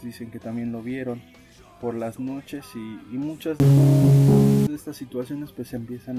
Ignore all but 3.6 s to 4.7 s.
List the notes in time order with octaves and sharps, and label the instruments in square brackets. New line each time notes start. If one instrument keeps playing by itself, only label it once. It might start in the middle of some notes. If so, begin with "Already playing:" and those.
Already playing: [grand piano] C#3
D#4
C#3
G#3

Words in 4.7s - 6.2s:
de estas situaciones pues se empiezan